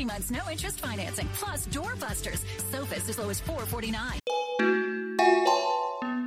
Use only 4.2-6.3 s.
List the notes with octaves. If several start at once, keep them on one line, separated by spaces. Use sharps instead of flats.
B4 G#5
A3 E4 F#4
F4 F#4 E5 F#5 G#5 C#6
B4 C#5 E5 G5 A5 C6
B3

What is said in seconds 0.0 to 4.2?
months no interest financing plus Doorbusters. Sofas as low as 449.